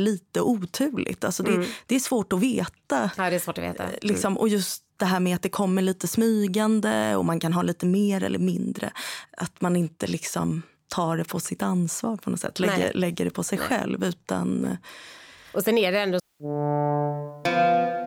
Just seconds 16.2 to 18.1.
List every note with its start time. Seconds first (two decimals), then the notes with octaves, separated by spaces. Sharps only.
16.42 D3
17.45 F3 B3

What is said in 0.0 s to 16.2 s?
lite oturligt. Alltså det, mm. det är svårt att veta. Ja, det är svårt att veta. Liksom, och just det här med att det kommer lite smygande och man kan ha lite mer eller mindre. Att man inte liksom tar det på sitt ansvar på något sätt, lägger, lägger det på sig Nej. själv. utan... Och sen är det ändå